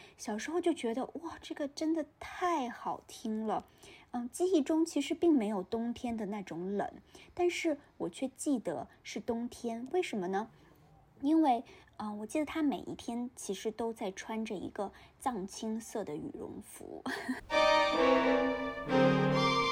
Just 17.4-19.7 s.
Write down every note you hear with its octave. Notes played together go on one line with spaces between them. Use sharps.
D#4 D5 D#5 G5 A#5 D6
E3 C4 A#4 C5 C#5
D5
D3 F#3 C4 G#4 A#4 C5
A#4 C6 D6